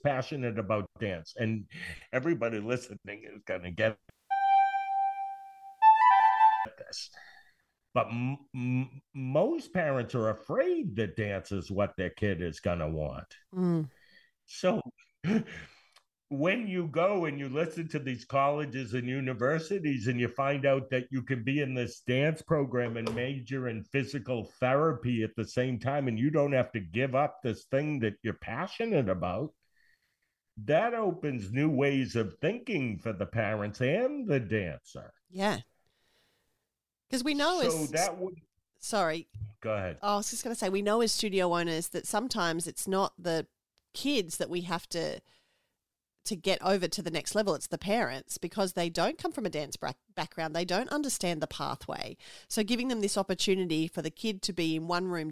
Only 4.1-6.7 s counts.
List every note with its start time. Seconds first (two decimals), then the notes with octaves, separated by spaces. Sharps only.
4.30 G5
5.82 A5
5.95 A5
6.01 B5
6.11 G5
6.20 A5
6.39 A5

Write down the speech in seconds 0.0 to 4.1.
passionate about dance and everybody listening is going to get